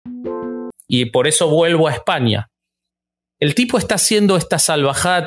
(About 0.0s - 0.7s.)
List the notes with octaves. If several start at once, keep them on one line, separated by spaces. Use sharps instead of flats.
B3
F4 A4 C5
B3